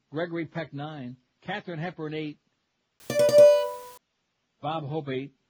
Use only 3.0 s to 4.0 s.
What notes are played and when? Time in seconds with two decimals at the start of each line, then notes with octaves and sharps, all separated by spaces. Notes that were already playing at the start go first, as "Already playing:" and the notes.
3.10 D5
3.19 B4
3.29 D5
3.38 B4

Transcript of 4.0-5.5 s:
Bob Hope, 8.